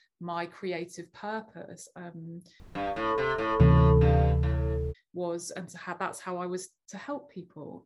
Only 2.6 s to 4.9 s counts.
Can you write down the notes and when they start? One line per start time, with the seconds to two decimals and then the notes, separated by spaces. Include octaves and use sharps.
2.75 G2
2.96 A2
3.18 C3
3.38 A2
3.60 D2 A2 C3 E3
4.01 G2
4.43 A2